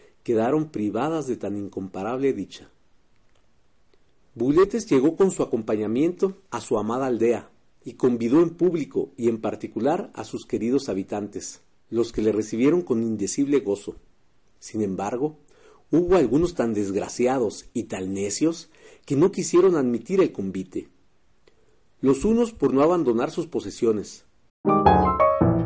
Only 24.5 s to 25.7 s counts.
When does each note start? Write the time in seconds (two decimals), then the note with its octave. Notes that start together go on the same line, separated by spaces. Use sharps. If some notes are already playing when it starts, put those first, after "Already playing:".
24.65 D#3 G3 G#3 G4 D6
24.85 F#1 D2 D#4 G#4 G#5
25.05 C6 E6
25.19 C#5 D#5 C#6
25.41 A#1 E3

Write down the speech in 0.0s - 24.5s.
quedaron privadas de tan incomparable dicha. Buletes llegó con su acompañamiento a su amada aldea, y convidó en público y en particular a sus queridos habitantes, los que le recibieron con indecible gozo. Sin embargo, hubo algunos tan desgraciados y tan necios que no quisieron admitir el convite. Los unos por no abandonar sus posesiones,